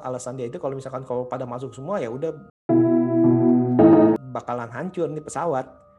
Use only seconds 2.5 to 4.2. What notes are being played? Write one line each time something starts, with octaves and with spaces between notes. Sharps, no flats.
B2 E4
B2
A2 E3 D#4
D#4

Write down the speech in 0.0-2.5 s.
Alasan dia itu kalau misalkan kalau pada masuk semua ya udah